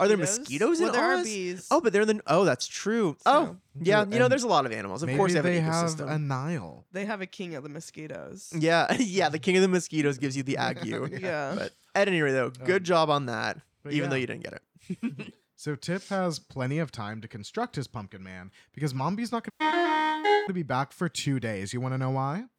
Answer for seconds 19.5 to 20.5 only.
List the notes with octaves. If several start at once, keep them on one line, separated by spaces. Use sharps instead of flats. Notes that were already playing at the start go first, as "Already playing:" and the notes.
D#4
F4
D#4
G#4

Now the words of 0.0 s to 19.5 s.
are there mosquitoes well, in there Oz? are bees. oh, but they're the oh, that's true. oh, yeah. You know, there's a lot of animals. Of Maybe course, they have they an have a Nile. they have a king of the mosquitoes. Yeah, yeah. The king of the mosquitoes gives you the ague. Yeah. But at any rate, though, good Um, job on that. but Even yeah. though you didn't get it. So Tip has plenty of time to construct his pumpkin man because Mombi's not going